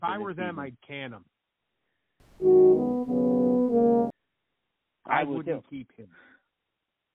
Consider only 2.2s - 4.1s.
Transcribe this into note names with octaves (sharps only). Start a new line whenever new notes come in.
F#2 D#3 G#3 F#4
B3
D#2 C#3 F#3 B3
D#2 C#3 G#3 A#3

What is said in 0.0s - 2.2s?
if I were them, season. I'd can him.